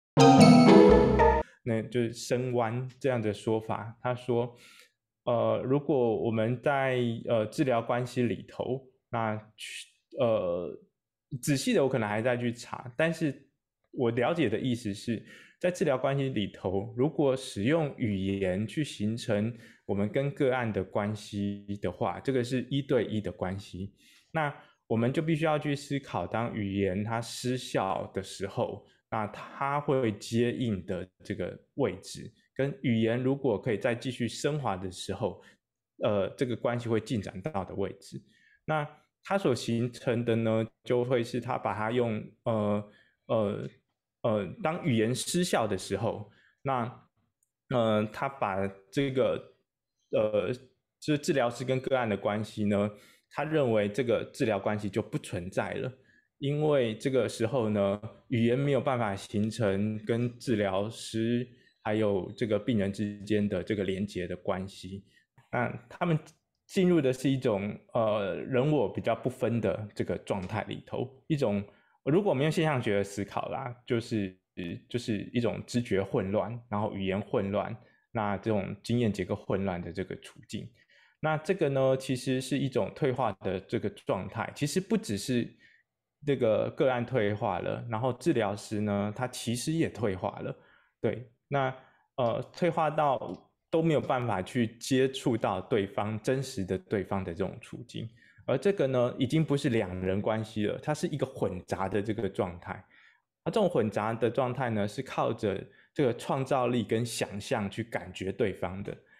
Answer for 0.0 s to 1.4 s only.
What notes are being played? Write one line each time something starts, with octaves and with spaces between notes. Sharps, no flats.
C#3 C4 A#4 F5 G5 D#6
G#2 E3 B3 E5 E6 C#7
G3 A3 E4 G#4 A4 B4
C2 A4
A#4 D#5 A5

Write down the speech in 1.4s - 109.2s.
那就是深湾这样的说法。他说，呃，如果我们在呃治疗关系里头，那去呃。仔细的我可能还在去查，但是我了解的意思是在治疗关系里头，如果使用语言去形成我们跟个案的关系的话，这个是一对一的关系，那我们就必须要去思考，当语言它失效的时候，那它会接应的这个位置，跟语言如果可以再继续升华的时候，呃，这个关系会进展到的位置，那。它所形成的呢，就会是它把它用呃呃呃，当语言失效的时候，那呃，它把这个呃，就是治疗师跟个案的关系呢，他认为这个治疗关系就不存在了，因为这个时候呢，语言没有办法形成跟治疗师还有这个病人之间的这个连接的关系，那他们。进入的是一种呃人我比较不分的这个状态里头，一种如果我们用现象学的思考啦，就是就是一种知觉混乱，然后语言混乱，那这种经验结构混乱的这个处境，那这个呢其实是一种退化的这个状态，其实不只是这个个案退化了，然后治疗师呢他其实也退化了，对，那呃退化到。都没有办法去接触到对方真实的对方的这种处境，而这个呢，已经不是两人关系了，它是一个混杂的这个状态。那这种混杂的状态呢，是靠着这个创造力跟想象去感觉对方的。